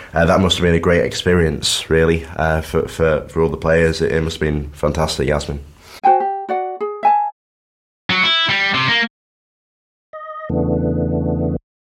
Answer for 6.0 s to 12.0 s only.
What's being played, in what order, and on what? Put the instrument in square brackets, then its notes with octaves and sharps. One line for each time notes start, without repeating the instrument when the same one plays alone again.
[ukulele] F#4 C5 G5 G#5
G4
F#4 D5 F#5
G#4
E5 G#5 A5
[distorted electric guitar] F#3
E4
G3
C3
A#3
[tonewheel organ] D#5
E2 C#3 E3 A3 B3 D4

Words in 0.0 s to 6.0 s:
Uh, that must have been a great experience, really, uh, for, for, for all the players. It, it must have been fantastic, Yasmine.